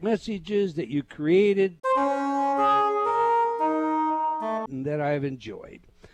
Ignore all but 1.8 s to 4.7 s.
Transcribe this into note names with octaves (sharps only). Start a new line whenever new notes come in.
C5
C#4
G#4
A#4
D#4
A3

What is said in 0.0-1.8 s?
messages that you created